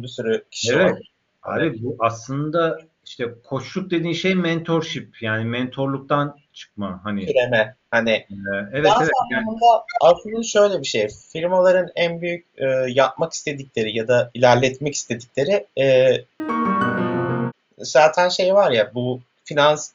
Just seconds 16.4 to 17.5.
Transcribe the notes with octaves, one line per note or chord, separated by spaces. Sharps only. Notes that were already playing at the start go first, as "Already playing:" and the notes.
Already playing: D#4
A#3 C#6
G3 C#6
B2 F#6
F3
C3
A#3